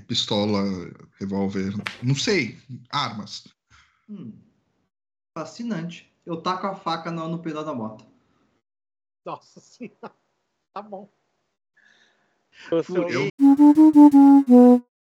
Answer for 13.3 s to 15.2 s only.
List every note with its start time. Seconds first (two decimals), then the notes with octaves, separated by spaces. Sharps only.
13.40 C#4
13.58 D4
13.76 D#4
13.94 D4
14.13 C#4
14.48 B3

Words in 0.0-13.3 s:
pistola, revólver, não sei, armas. Hum. Fascinante. Eu taco a faca no, no pedal da moto. Nossa senhora, tá bom. Eu